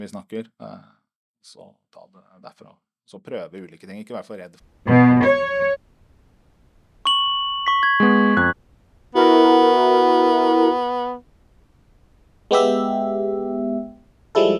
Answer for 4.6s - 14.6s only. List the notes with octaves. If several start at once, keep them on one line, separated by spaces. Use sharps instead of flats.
B2
C#5
C#6 F#7
C#6 B6
G#6
G#3 B3
F2 F#6 G#6
B3 E4 F#4 A#4
G#3 B3 G4 E5
F3 G3 G#3 E4 A4